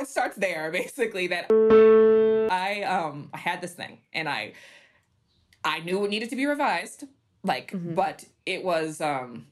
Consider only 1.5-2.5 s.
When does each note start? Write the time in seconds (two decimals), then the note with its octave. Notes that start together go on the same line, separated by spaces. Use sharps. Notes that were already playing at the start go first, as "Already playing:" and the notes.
Already playing: A3
1.70 A3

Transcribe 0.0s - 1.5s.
it starts there basically that